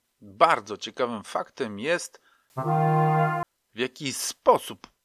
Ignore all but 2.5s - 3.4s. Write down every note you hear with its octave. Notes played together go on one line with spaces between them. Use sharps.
C3
D#3 F4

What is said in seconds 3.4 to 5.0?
w jaki sposób